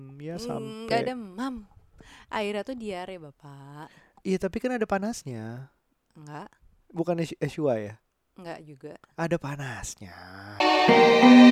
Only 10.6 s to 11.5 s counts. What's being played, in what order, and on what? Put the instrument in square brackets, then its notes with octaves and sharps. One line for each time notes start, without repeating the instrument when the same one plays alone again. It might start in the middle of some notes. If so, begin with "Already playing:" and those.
Already playing: [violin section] D#4 F#4 A4 D5
[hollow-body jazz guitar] A#3 [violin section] G4 C5 D#5 G5
[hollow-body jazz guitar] B3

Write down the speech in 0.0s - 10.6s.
ya Mm, sampai Nggak demam. Aira tuh diare bapak. Iya, tapi kan ada panasnya. Enggak, Bukan Eshua ya? enggak juga. Ada panasnya.